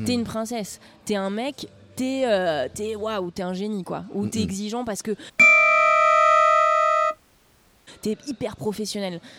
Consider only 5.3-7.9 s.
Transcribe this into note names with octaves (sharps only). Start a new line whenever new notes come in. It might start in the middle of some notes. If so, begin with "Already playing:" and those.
D#5 E5 D7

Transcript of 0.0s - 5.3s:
t'es une princesse, t'es un mec. t'es euh, t'es waouh t'es un génie quoi ou t'es Mhm. exigeant parce que